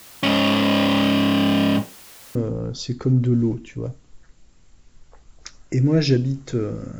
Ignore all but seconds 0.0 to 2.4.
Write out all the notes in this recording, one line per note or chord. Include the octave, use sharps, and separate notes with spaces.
G#2 C#4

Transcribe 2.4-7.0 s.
euh, c'est comme de l'eau, tu vois. Et moi, j'habite, euh,